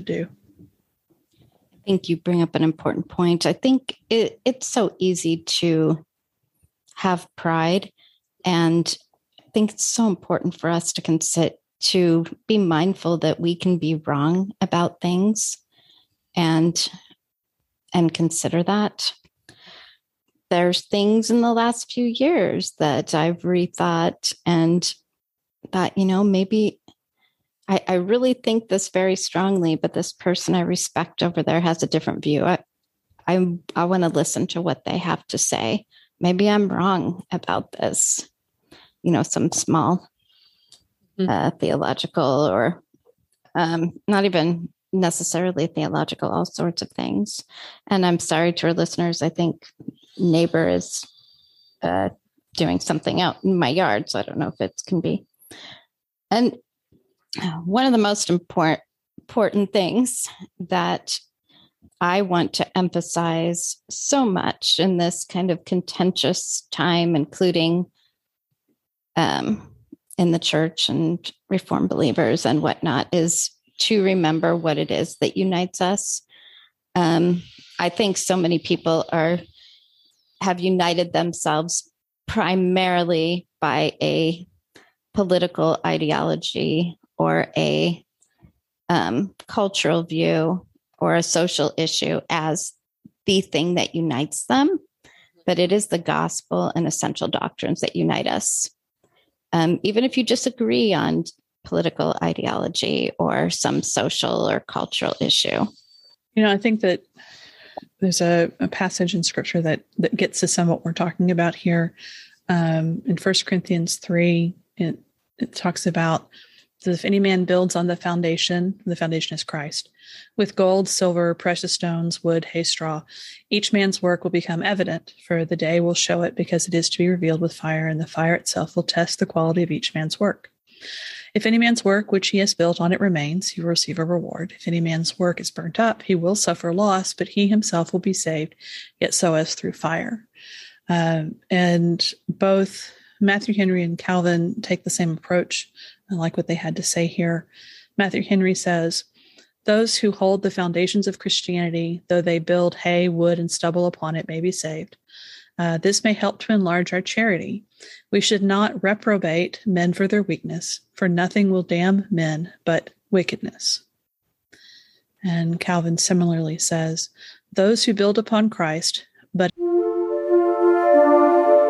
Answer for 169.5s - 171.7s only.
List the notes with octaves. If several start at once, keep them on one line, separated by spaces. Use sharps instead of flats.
F4
A4
F4
D5
F4
A4
F4
D5
D4
F4
D5
A4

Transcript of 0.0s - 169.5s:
do. I think you bring up an important point. I think it, it's so easy to have pride and I think it's so important for us to consider to be mindful that we can be wrong about things and and consider that there's things in the last few years that I've rethought and thought, you know, maybe I, I really think this very strongly, but this person I respect over there has a different view. I I, I want to listen to what they have to say. Maybe I'm wrong about this you know, some small mm-hmm. uh, theological or um, not even necessarily theological, all sorts of things. And I'm sorry to our listeners. I think neighbor is uh, doing something out in my yard, so I don't know if it can be. And one of the most important important things that I want to emphasize so much in this kind of contentious time, including um, in the church and reform believers and whatnot is to remember what it is that unites us. Um, I think so many people are have united themselves primarily by a political ideology or a um, cultural view or a social issue as the thing that unites them, but it is the gospel and essential doctrines that unite us. Um, even if you disagree on political ideology or some social or cultural issue. You know, I think that there's a, a passage in scripture that, that gets to some of what we're talking about here. Um, in First Corinthians 3, it, it talks about if any man builds on the foundation, the foundation is Christ, with gold, silver, precious stones, wood, hay, straw, each man's work will become evident, for the day will show it because it is to be revealed with fire, and the fire itself will test the quality of each man's work. If any man's work which he has built on it remains, he will receive a reward. If any man's work is burnt up, he will suffer loss, but he himself will be saved, yet so as through fire. Um, and both Matthew Henry and Calvin take the same approach. I like what they had to say here. Matthew Henry says, Those who hold the foundations of Christianity, though they build hay, wood, and stubble upon it, may be saved. Uh, this may help to enlarge our charity. We should not reprobate men for their weakness, for nothing will damn men but wickedness. And Calvin similarly says, Those who build upon Christ, but